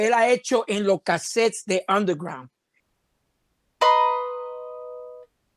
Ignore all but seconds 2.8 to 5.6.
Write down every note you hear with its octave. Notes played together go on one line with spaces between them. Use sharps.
B4 D#5 A#5 C6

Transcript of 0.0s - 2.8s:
él ha hecho en los cassettes de Underground.